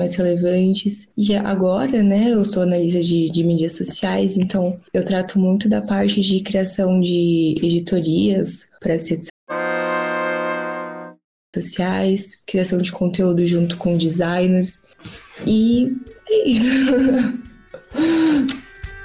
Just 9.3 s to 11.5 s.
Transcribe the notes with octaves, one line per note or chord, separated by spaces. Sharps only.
F3 B3 D#4 F#4 C5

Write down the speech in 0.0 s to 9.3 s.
mais relevantes. E agora, né, eu sou analista de, de mídias sociais, então eu trato muito da parte de criação de editorias para as redes